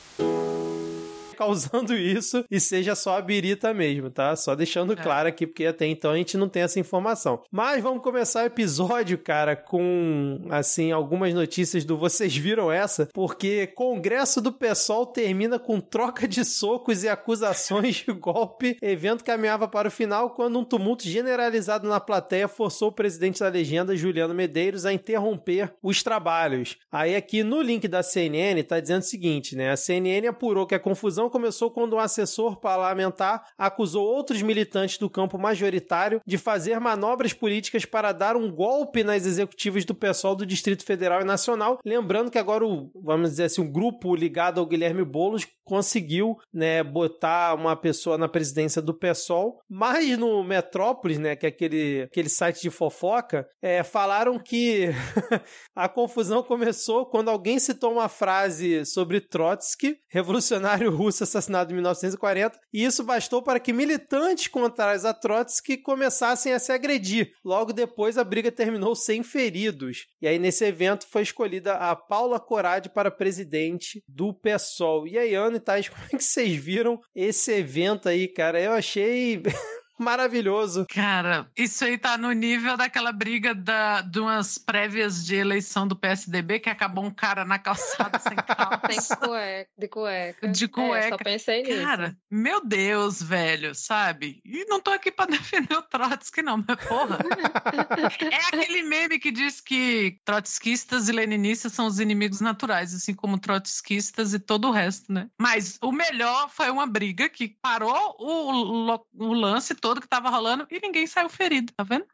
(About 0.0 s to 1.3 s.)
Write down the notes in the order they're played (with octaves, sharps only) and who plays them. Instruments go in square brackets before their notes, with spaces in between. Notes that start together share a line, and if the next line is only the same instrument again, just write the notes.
[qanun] E3 G3 B3 [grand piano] G#4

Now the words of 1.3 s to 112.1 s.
causando isso e seja só a birita mesmo, tá? Só deixando É. claro aqui, porque até então a gente não tem essa informação. Mas vamos começar o episódio, cara, com, assim, algumas notícias do Vocês Viram Essa? Porque Congresso do PSOL termina com troca de socos e acusações de golpe. Evento caminhava para o final quando um tumulto generalizado na plateia forçou o presidente da legenda, Juliano Medeiros, a interromper os trabalhos. Aí aqui no link da CNN tá dizendo o seguinte, né? A CNN apurou que a confusão começou quando um assessor parlamentar acusou outros militantes do campo majoritário de fazer manobras políticas para dar um golpe nas executivas do pessoal do Distrito Federal e Nacional. Lembrando que agora o, vamos dizer assim, o grupo ligado ao Guilherme Boulos conseguiu, né, botar uma pessoa na presidência do PSOL, mas no Metrópolis, né, que é aquele, aquele site de fofoca, é, falaram que a confusão começou quando alguém citou uma frase sobre Trotsky, revolucionário russo assassinado em 1940, e isso bastou para que militantes contrários a Trotsky começassem a se agredir. Logo depois, a briga terminou sem feridos. E aí, nesse evento, foi escolhida a Paula Corade para presidente do PSOL. E aí, Ana e Thais, como é que vocês viram esse evento aí, cara? Eu achei maravilhoso. Cara, isso aí tá no nível daquela briga da, de umas prévias de eleição do PSDB que acabou um cara na calçada sem calça. Tem cueca, de cueca. De É, cueca. só pensei nisso. Cara, meu Deus, velho, sabe? E não tô aqui pra defender o Trotsky, não, mas porra. é aquele meme que diz que trotskistas e leninistas são os inimigos naturais, assim como trotskistas e todo o resto, né? Mas o melhor foi uma briga que parou o, o lance todo que tava rolando e ninguém saiu ferido, tá vendo?